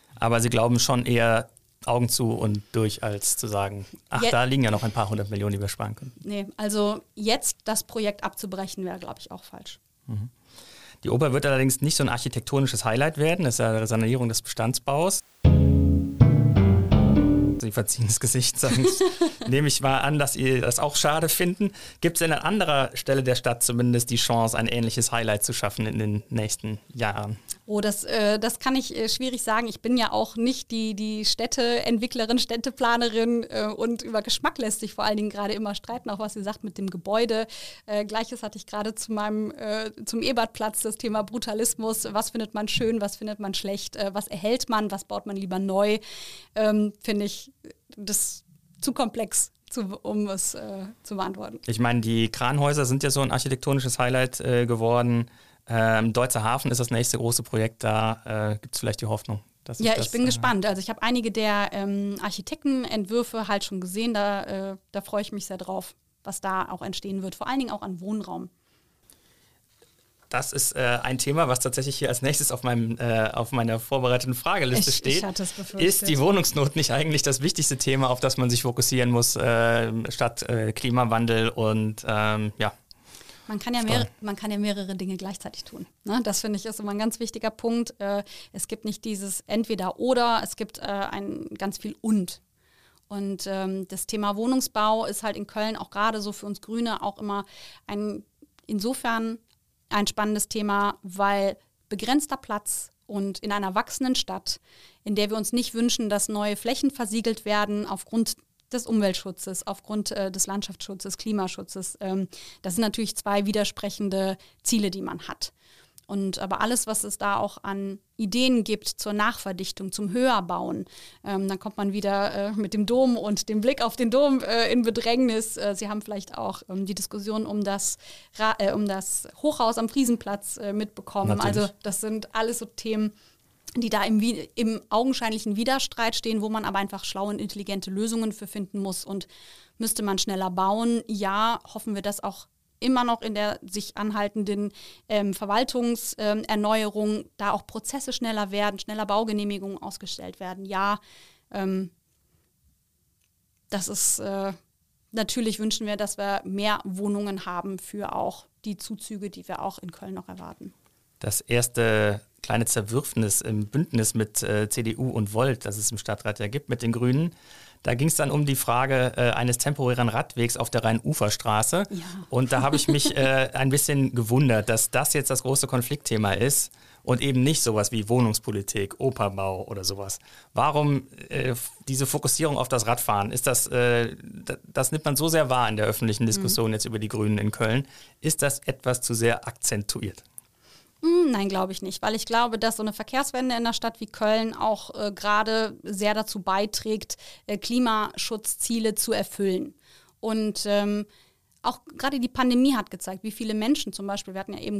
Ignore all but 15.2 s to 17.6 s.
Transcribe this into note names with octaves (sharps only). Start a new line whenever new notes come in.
E2 C#3 G#3
A#2 D3 E3 A3
A1 F#2 A#2 G3
F#1 C#2 A2
D#1 D4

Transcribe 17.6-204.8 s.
Sie verziehen das Gesicht, sagen, nehme ich mal an, dass Sie das auch schade finden. Gibt es denn an anderer Stelle der Stadt zumindest die Chance, ein ähnliches Highlight zu schaffen in den nächsten Jahren? Oh, das, äh, das kann ich äh, schwierig sagen. Ich bin ja auch nicht die, die Städteentwicklerin, Städteplanerin äh, und über Geschmack lässt sich vor allen Dingen gerade immer streiten, auch was sie sagt mit dem Gebäude. Äh, Gleiches hatte ich gerade zu meinem, äh, zum Ebertplatz, das Thema Brutalismus. Was findet man schön, was findet man schlecht, äh, was erhält man, was baut man lieber neu? Ähm, Finde ich das zu komplex zu, um es äh, zu beantworten. Ich meine, die Kranhäuser sind ja so ein architektonisches Highlight äh, geworden. Ähm, Deutscher Hafen ist das nächste große Projekt, da äh, gibt es vielleicht die Hoffnung. ja, das, ich bin äh, gespannt. Also ich habe einige der ähm, Architektenentwürfe halt schon gesehen, da, äh, da freue ich mich sehr drauf, was da auch entstehen wird, vor allen Dingen auch an Wohnraum. Das ist äh, ein Thema, was tatsächlich hier als nächstes auf, meinem, äh, auf meiner vorbereiteten Frageliste ich, steht. Ich ist die Wohnungsnot nicht eigentlich das wichtigste Thema, auf das man sich fokussieren muss, äh, statt äh, Klimawandel und ähm, ja, man kann ja, mehr, man kann ja mehrere Dinge gleichzeitig tun. Ne? Das finde ich ist immer ein ganz wichtiger Punkt. Äh, es gibt nicht dieses entweder oder, es gibt äh, ein ganz viel und. Und ähm, das Thema Wohnungsbau ist halt in Köln auch gerade so für uns Grüne auch immer ein insofern ein spannendes Thema, weil begrenzter Platz und in einer wachsenden Stadt, in der wir uns nicht wünschen, dass neue Flächen versiegelt werden aufgrund des Umweltschutzes, aufgrund äh, des Landschaftsschutzes, Klimaschutzes. Ähm, das sind natürlich zwei widersprechende Ziele, die man hat. Und aber alles, was es da auch an Ideen gibt zur Nachverdichtung, zum Höherbauen, ähm, dann kommt man wieder äh, mit dem Dom und dem Blick auf den Dom äh, in Bedrängnis. Äh, Sie haben vielleicht auch ähm, die Diskussion um das, Ra äh, um das Hochhaus am Friesenplatz äh, mitbekommen. Natürlich. Also das sind alles so Themen, die da im, im augenscheinlichen Widerstreit stehen, wo man aber einfach schlaue und intelligente Lösungen für finden muss. Und müsste man schneller bauen, ja, hoffen wir, dass auch immer noch in der sich anhaltenden ähm, Verwaltungserneuerung ähm, da auch Prozesse schneller werden, schneller Baugenehmigungen ausgestellt werden. Ja, ähm, das ist äh, natürlich wünschen wir, dass wir mehr Wohnungen haben für auch die Zuzüge, die wir auch in Köln noch erwarten. Das erste kleine Zerwürfnis im Bündnis mit äh, CDU und Volt, das es im Stadtrat ja gibt, mit den Grünen, da ging es dann um die Frage äh, eines temporären Radwegs auf der Rhein-Ufer-Straße. Ja. Und da habe ich mich äh, ein bisschen gewundert, dass das jetzt das große Konfliktthema ist und eben nicht sowas wie Wohnungspolitik, Operbau oder sowas. Warum äh, diese Fokussierung auf das Radfahren? Ist das, äh, das nimmt man so sehr wahr in der öffentlichen Diskussion mhm. jetzt über die Grünen in Köln. Ist das etwas zu sehr akzentuiert? Hm, nein, glaube ich nicht, weil ich glaube, dass so eine Verkehrswende in einer Stadt wie Köln auch äh, gerade sehr dazu beiträgt, äh, Klimaschutzziele zu erfüllen. Und ähm, auch gerade die Pandemie hat gezeigt, wie viele Menschen zum Beispiel, wir hatten ja eben